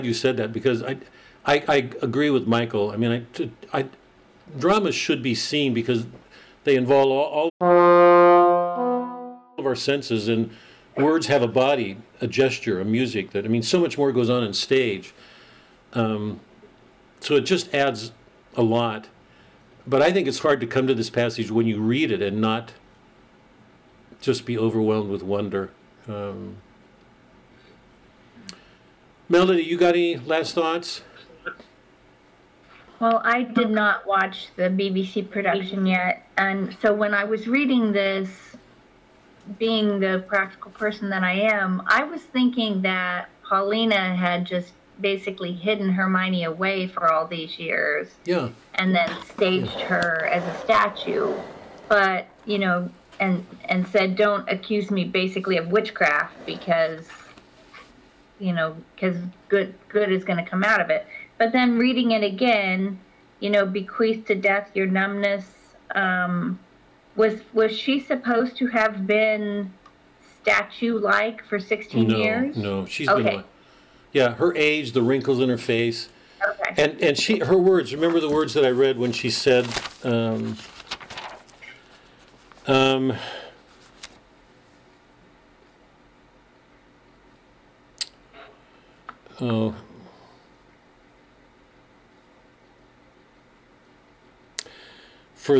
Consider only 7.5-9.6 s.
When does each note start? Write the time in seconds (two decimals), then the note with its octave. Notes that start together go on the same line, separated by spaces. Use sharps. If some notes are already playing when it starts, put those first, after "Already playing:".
7.62 F3
8.77 B3